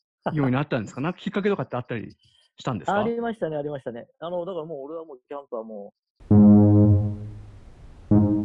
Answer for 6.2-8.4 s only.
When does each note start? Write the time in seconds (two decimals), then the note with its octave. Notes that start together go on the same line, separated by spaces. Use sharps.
6.31 G#2
8.11 G#2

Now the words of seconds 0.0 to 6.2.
ようになったんですか？なんかきっかけとかってあったりしたんですか？ありましたね、ありましたね。あの、だからもう俺はもうキャンプはもう